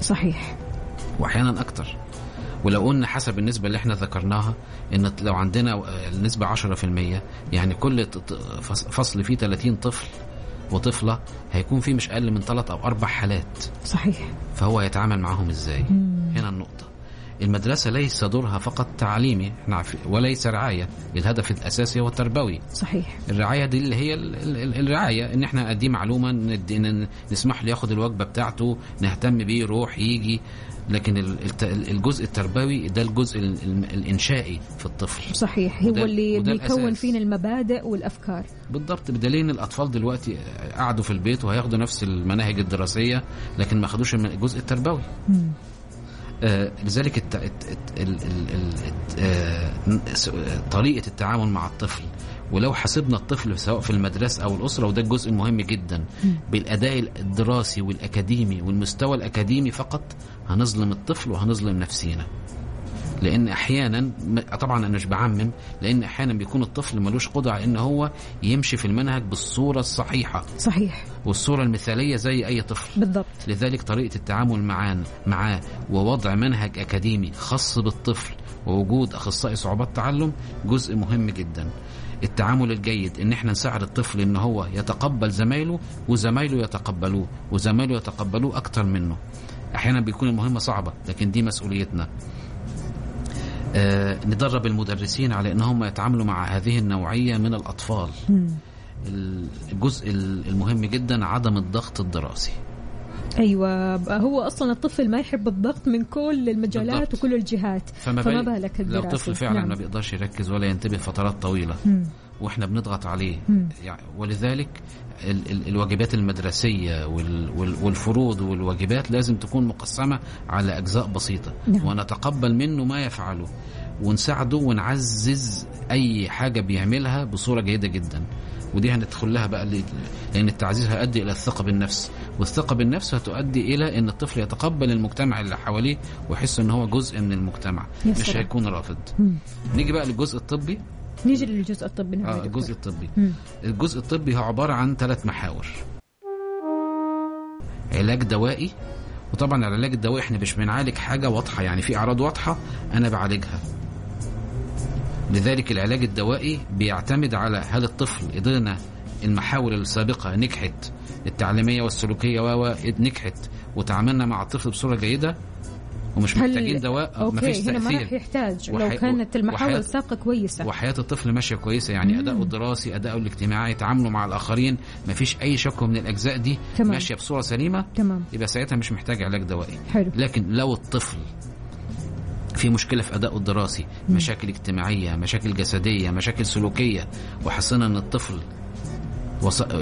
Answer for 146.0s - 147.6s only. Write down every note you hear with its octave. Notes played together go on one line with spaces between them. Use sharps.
G4
D#4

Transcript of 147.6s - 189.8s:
علاج دوائي وطبعا العلاج الدوائي إحنا مش بنعالج حاجة واضحة يعني في أعراض واضحة أنا بعالجها لذلك العلاج الدوائي بيعتمد على هل الطفل قدرنا المحاور السابقة نجحت التعليمية والسلوكية و نجحت وتعاملنا مع الطفل بصورة جيدة ومش هل- محتاجين دواء أوكي مفيش هنا ما راح يحتاج. وحي- لو كانت المحاور وحياة- السابقه كويسة. وحياة الطفل ماشية كويسة يعني اداؤه الدراسي اداؤه الاجتماعي تعامله مع الآخرين مفيش أي شك من الأجزاء دي تمام. ماشية بصورة سليمة تمام. يبقى ساعتها مش محتاج علاج دوائي. حلو. لكن لو الطفل في مشكلة في ادائه الدراسي مشاكل اجتماعية مشاكل جسدية مشاكل سلوكية وحسينا إن الطفل وص...